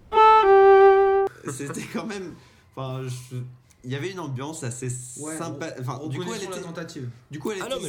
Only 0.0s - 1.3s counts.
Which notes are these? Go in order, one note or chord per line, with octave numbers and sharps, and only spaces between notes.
A4
G4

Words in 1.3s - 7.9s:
c'était quand même. Enfin, je- il y avait une ambiance assez ouais, sympa. Enfin, du coup, elle reconnaissons la était, tentative du coup, elle Ah était, non, mais